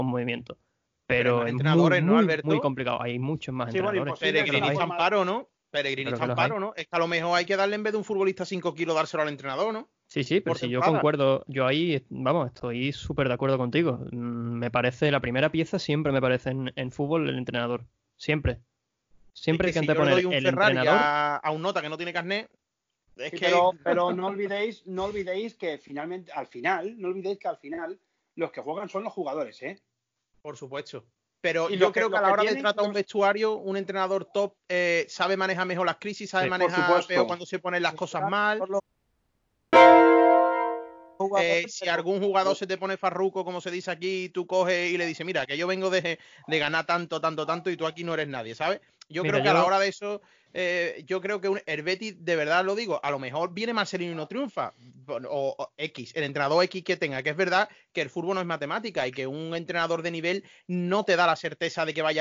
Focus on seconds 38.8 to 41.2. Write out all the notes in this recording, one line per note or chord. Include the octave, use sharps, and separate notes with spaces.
E4 A#4 C5 F5